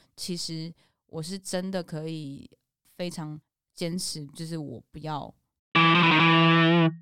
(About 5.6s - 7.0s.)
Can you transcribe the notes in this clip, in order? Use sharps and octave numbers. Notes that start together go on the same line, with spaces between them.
E3
F3
E3
D#3
E3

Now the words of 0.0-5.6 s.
其实我是真的可以非常坚持，就是我不要。